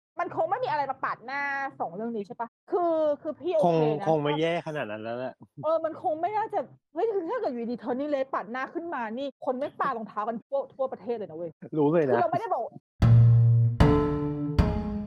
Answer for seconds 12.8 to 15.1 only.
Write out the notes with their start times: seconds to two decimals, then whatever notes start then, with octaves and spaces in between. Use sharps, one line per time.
13.02 A#2
13.80 D3
14.59 G#3